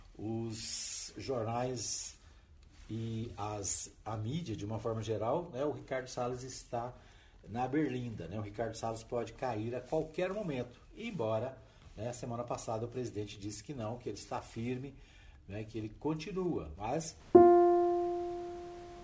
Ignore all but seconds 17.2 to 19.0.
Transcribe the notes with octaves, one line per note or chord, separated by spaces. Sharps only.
F4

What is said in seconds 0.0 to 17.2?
os jornais e as, a mídia de uma forma geral, né, o Ricardo Salles está na Berlinda. Né? O Ricardo Salles pode cair a qualquer momento. Embora, né, semana passada, o presidente disse que não, que ele está firme, né, que ele continua. Mas